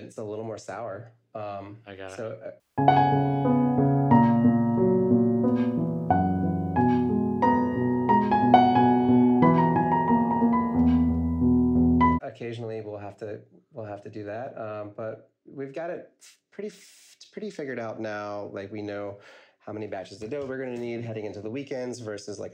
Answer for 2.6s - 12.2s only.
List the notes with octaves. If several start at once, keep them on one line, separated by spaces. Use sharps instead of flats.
C#3 G#5
F#5
G#5
C#3
B3
C#3
A#2 A#5
A#2
F#3
A#2
B3
E3
F#2 F#5
E3
B2 G#5
G#3
B3 A#5
B2
G#3 A#5
G#5
B2
F#5
B2 G#5
B2
E3 B5
A#5
E3 G#5
A#5
A#3 A#5
A#5
A#3
B5
E2
E2
B2
E2
B5